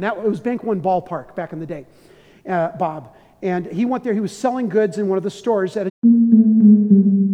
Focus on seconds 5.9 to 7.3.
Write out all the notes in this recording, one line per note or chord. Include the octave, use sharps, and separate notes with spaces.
A#3
A3
G#3
G3